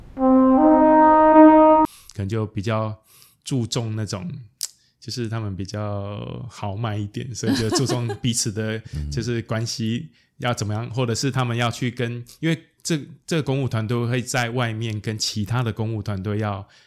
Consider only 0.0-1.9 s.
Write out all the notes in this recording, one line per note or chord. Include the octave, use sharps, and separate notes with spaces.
C4
D#4
D#4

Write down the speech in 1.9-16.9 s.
可能就比较注重那种。就是他们比较豪迈一点，所以就注重彼此的，就是关系要怎么样，或者是他们要去跟，因为这这个公务团队会在外面跟其他的公务团队要、